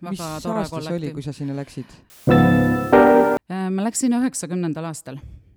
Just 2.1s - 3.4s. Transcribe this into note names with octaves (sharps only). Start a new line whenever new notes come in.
C#2 G#2 F3 B3 E6 A6
B3 D4 G4 A#4